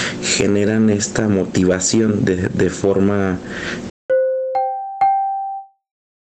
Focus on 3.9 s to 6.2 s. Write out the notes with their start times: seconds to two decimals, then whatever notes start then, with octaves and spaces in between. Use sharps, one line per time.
4.10 C5
4.55 G5
5.01 G5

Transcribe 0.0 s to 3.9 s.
generan esta motivación de, de forma